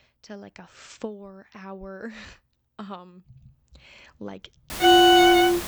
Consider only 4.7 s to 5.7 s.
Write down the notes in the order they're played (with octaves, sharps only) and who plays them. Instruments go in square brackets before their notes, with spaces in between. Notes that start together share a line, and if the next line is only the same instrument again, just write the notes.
[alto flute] F4 [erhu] F#5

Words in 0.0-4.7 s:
to like a four hour um like